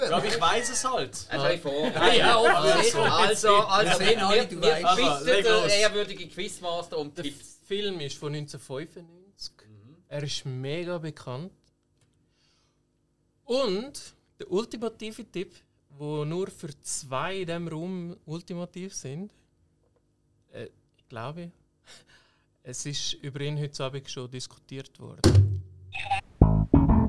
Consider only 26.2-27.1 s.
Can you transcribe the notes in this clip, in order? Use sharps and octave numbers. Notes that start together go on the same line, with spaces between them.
G#1
F#1 D#2 C#4
D#1 C2 F2 A3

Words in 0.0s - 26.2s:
Ja, aber ich weiß es halt. Ich ja, Also, also, also Wir wir, wir. Also, leg bitten den ehrwürdigen Quizmaster um Der Tipps. Film ist von 1995. Er ist mega bekannt. Und der ultimative Tipp, wo nur für zwei in diesem Raum ultimativ sind, äh, ich glaube, es ist über ihn heute Abend schon diskutiert worden.